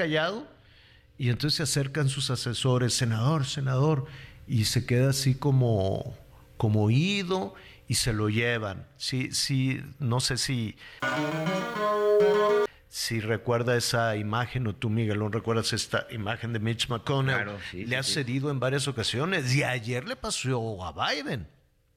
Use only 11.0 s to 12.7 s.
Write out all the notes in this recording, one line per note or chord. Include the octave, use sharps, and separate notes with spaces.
B2
D3
D#3
F#3
A#3
G#3
F#3
G#3
A#3